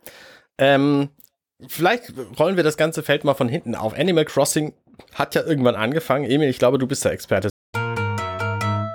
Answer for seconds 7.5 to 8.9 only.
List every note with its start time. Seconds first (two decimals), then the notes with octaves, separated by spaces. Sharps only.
7.74 A#2 A#4
7.96 G#2 A#4
8.18 F#2 E5
8.39 G#2 A#4
8.61 G#2 E5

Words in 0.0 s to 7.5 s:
Ähm, vielleicht rollen wir das ganze Feld mal von hinten auf. Animal Crossing hat ja irgendwann angefangen. Emil, ich glaube, du bist der Experte.